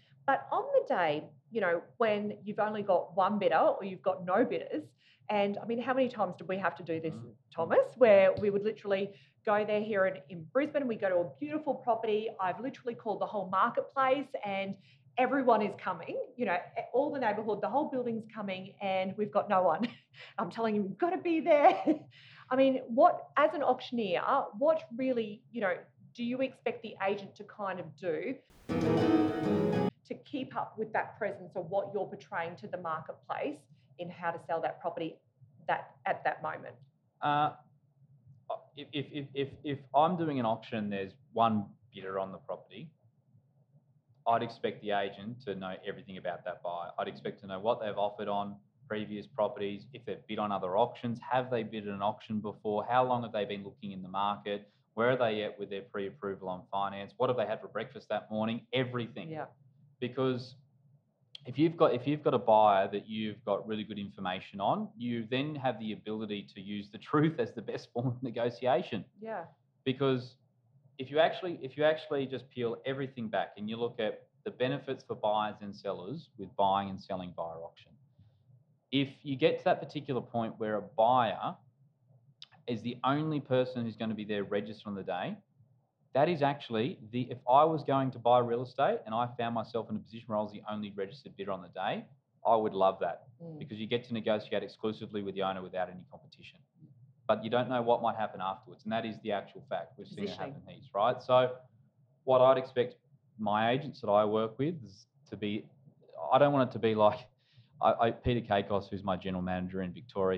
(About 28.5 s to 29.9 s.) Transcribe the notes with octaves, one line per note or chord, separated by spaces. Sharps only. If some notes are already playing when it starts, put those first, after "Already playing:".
E2 G2 D#3 E3 F4
A#2 D#3 E3 E4 G#4 A#4
D#4 E4 G4 A4 C5 F#5
D#3
G2 E3 F#3 G#3
C3 F#3 D4 G#4 F#5 G#5